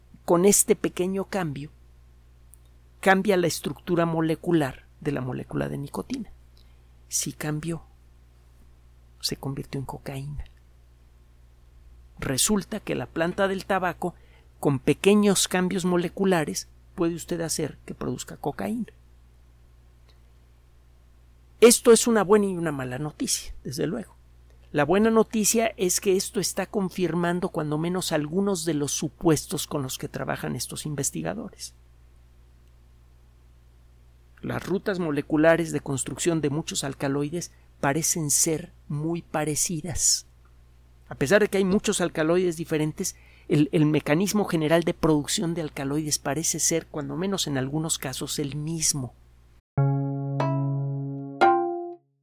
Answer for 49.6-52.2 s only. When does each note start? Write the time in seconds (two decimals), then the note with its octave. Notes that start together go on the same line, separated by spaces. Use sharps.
49.78 C#3
50.40 E4
51.41 F4 G5